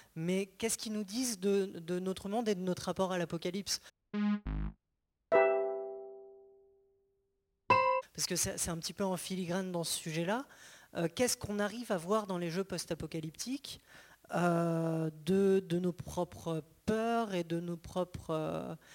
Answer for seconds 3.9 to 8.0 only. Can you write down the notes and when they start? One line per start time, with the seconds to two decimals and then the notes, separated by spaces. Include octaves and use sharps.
4.14 G#3
4.46 G#1
5.32 G4 B4 E5
7.70 C5 B5 E7